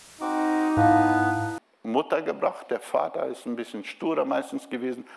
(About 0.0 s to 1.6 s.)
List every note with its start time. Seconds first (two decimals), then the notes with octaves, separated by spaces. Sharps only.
0.21 C4 D#4 F#4 D6
0.77 G#2 B3 E4 B4 F5 A5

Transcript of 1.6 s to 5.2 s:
Mutter gebracht, der Vater ist ein bisschen sturer meistens gewesen.